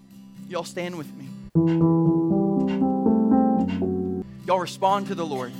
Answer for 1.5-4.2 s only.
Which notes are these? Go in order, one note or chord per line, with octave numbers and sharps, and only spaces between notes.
E3
E3
E3
G3
C4
C4
A3
C4
F#2
F#4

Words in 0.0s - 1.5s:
Y'all stand with me.